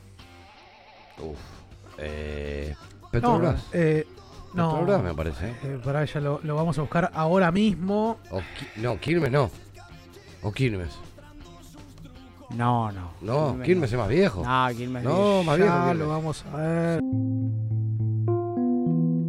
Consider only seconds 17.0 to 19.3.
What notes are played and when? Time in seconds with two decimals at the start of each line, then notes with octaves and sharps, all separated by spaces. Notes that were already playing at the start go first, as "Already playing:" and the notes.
Already playing: C4
17.12 A2
17.41 A2
17.70 A2
18.00 A2
18.28 F4
18.57 B3
18.86 E3